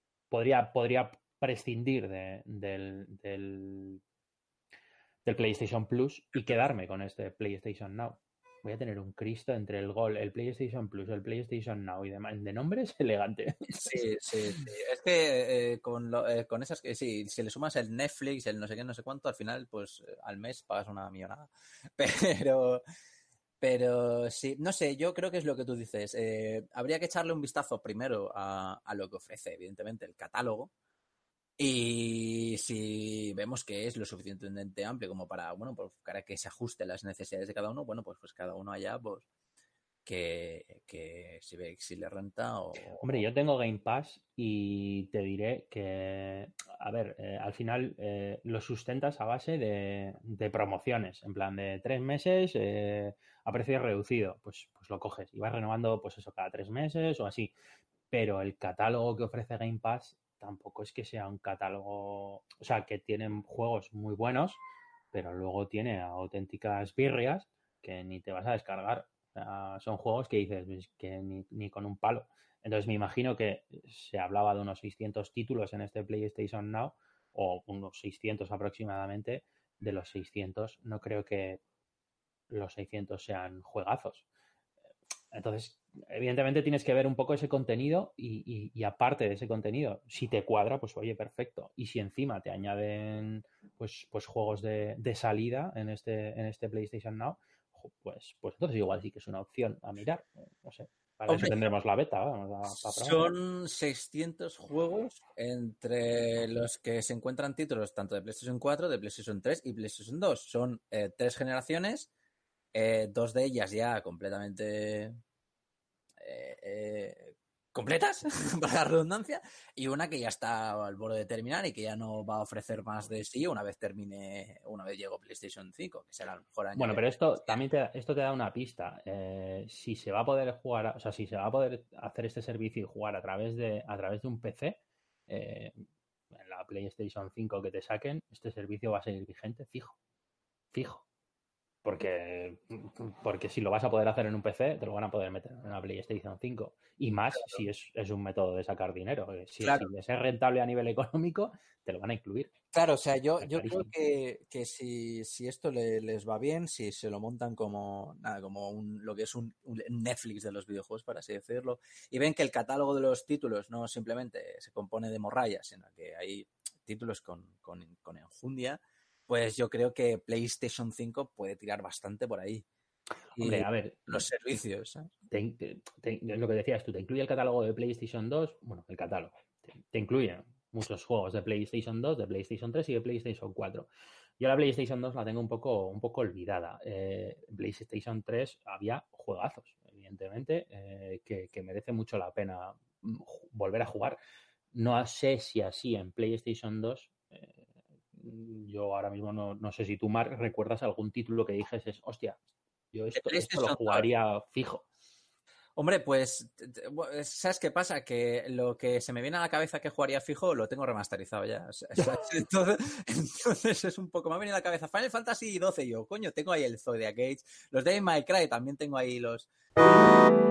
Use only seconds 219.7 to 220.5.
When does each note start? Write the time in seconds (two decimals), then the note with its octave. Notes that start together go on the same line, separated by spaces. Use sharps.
219.77 E3 D#4 F#4 B4 D#5
219.86 G3
219.95 A3
220.04 B3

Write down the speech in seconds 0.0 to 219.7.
podría, podría prescindir de, del, del, PlayStation Plus y quedarme con este PlayStation Now. Voy a tener un Cristo entre el Gol, el PlayStation Plus, el PlayStation Now y demás. De nombre es elegante. Sí, sí, Es que eh, con, eh, con esas que sí, si le sumas el Netflix, el no sé qué, no sé cuánto, al final, pues eh, al mes pagas una millonada. Pero. Pero sí, no sé, yo creo que es lo que tú dices. habría que echarle un vistazo primero a, a, lo que ofrece, evidentemente, el catálogo, y si vemos que es lo suficientemente amplio como para, bueno, pues para que se ajuste las necesidades de cada uno, bueno, pues, pues cada uno allá, pues que, que si ve si le renta o... Hombre, yo tengo Game Pass y te diré que, a ver, eh, al final eh, lo sustentas a base de, de, promociones, en plan de tres meses eh, a precio reducido, pues, pues lo coges y vas renovando pues eso cada tres meses o así. Pero el catálogo que ofrece Game Pass tampoco es que sea un catálogo, o sea, que tienen juegos muy buenos, pero luego tiene auténticas birrias que ni te vas a descargar. son juegos que dices pues, que ni, con un palo. Entonces me imagino que se hablaba de unos 600 títulos en este PlayStation Now, o unos 600 aproximadamente. De los 600, no creo que los 600 sean juegazos. Entonces, evidentemente tienes que ver un poco ese contenido y, aparte de ese contenido, si te cuadra, pues oye, perfecto. Y si encima te añaden pues, pues juegos de, salida en este, en este PlayStation Now, pues, pues entonces igual sí que es una opción a mirar. No sé. Para eso tendremos la beta. son 600 juegos entre los que se encuentran títulos tanto de PlayStation 4, de PlayStation 3 y PlayStation 2. Son eh, tres generaciones, eh, dos de ellas ya completamente eh, eh, completas, para la redundancia, y una que ya está al borde de terminar y que ya no va a ofrecer más de sí una vez termine, una vez llego PlayStation 5, que será el mejor año. Bueno, pero esto también te, esto te da una pista. Eh, si se va a poder jugar, o sea, si se va a poder hacer este servicio y jugar a través de, a través de un PC, en la PlayStation 5 que te saquen, este servicio va a seguir vigente, fijo. Fijo. Porque, porque si lo vas a poder hacer en un PC, te lo van a poder meter en una PlayStation 5. Y más si es, es, un método de sacar dinero. Si, es rentable a nivel económico, te lo van a incluir. Claro, o sea, yo, yo creo que, que si, si, esto les va bien, si se lo montan como, nada, como un, lo que es un, Netflix de los videojuegos, por así decirlo, y ven que el catálogo de los títulos no simplemente se compone de morrayas, sino que hay títulos con, con, con enjundia, pues yo creo que PlayStation 5 puede tirar bastante por ahí. Hombre, a ver. Los servicios. lo que decías tú, te incluye el catálogo de PlayStation 2. Bueno, el catálogo. Te, incluye muchos juegos de PlayStation 2, de PlayStation 3 y de PlayStation 4. Yo la PlayStation 2 la tengo un poco, un poco olvidada. Eh, en PlayStation 3 había juegazos, evidentemente, eh, que, que merece mucho la pena mm, volver a jugar. No sé si así en PlayStation 2 yo ahora mismo no, sé si tú, recuerdas algún título que dijes, hostia, yo esto, lo jugaría fijo. Hombre, pues, ¿sabes qué pasa? Que lo que se me viene a la cabeza que jugaría fijo lo tengo remasterizado ya. entonces, es un poco, me ha venido a la cabeza Final Fantasy XII yo, coño, tengo ahí el Zodiac Age, los de My Cry también tengo ahí los,